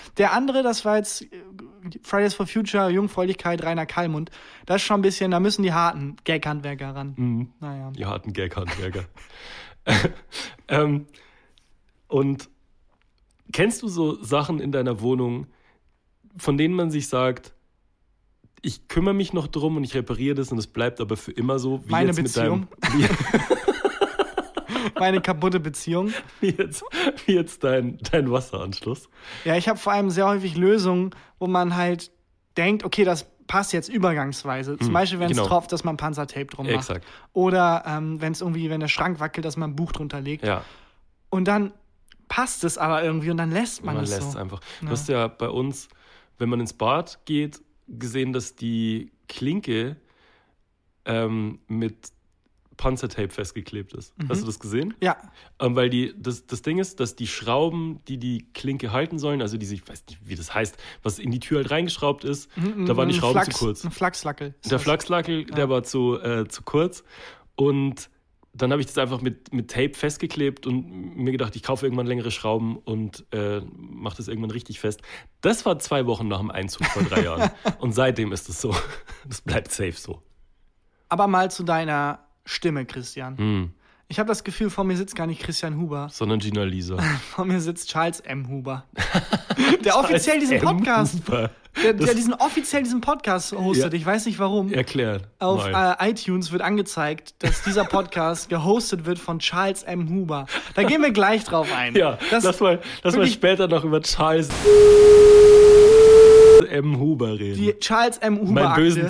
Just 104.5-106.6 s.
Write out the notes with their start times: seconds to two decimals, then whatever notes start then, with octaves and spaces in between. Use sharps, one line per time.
104.65 G#4
105.89 A4